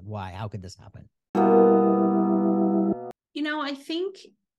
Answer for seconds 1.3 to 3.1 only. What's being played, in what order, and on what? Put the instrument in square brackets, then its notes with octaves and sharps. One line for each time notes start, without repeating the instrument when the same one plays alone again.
[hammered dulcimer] B2 A#3 B3 [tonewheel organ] G3 E4